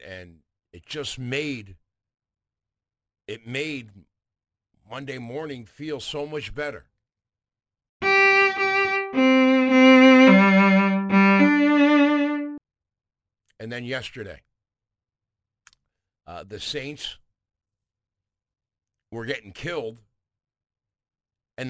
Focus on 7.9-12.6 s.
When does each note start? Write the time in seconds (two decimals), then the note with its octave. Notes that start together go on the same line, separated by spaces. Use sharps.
8.03 G4
8.59 G4
9.15 C4
9.71 C4
10.27 G3
11.11 G3
11.39 D4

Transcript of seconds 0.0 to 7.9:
and it just made it made Monday morning feel so much better.